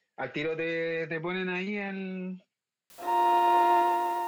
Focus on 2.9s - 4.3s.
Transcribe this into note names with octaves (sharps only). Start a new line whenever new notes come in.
F4 A#5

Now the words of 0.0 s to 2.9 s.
Al tiro te, te ponen ahí al,